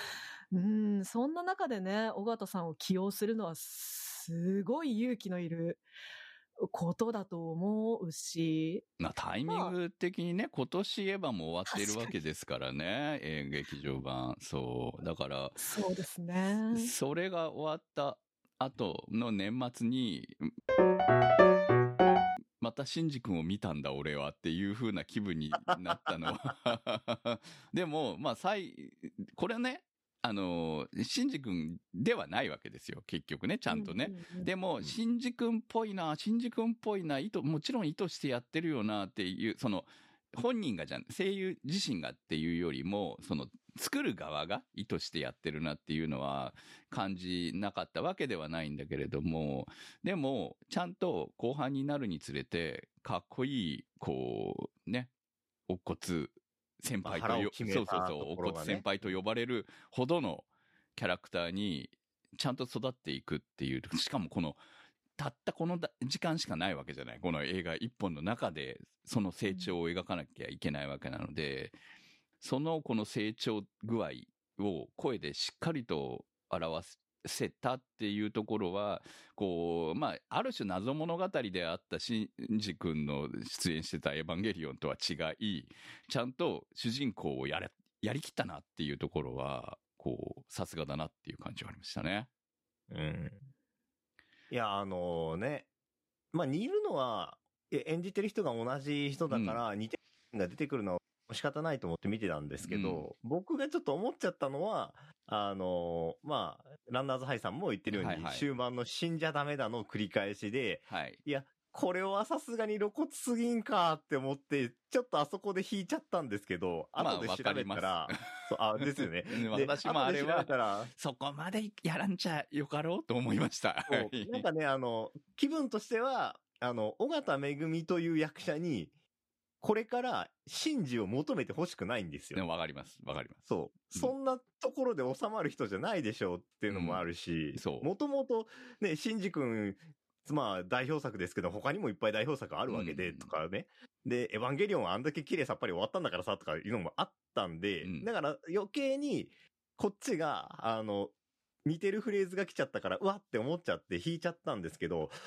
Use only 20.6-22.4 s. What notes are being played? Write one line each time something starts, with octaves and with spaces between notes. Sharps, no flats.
C5
F#3 D5
F#5
B2 E5
F#5
E5
F#3 D5
B2
F#3 F#5
G5
F#5